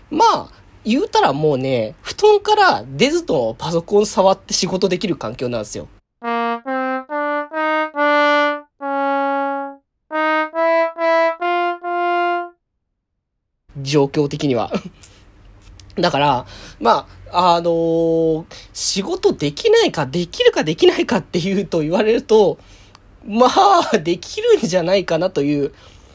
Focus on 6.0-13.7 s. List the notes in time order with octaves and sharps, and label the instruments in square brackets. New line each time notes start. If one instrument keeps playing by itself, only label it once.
[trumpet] A#3
C4
D4
D#4
D4
C#4
D#4
E4
E4
F4
F4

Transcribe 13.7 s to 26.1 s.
状況的には。だから、まあ、あのー、仕事できないか、できるかできないかっていうと言われると、まあ、できるんじゃないかなという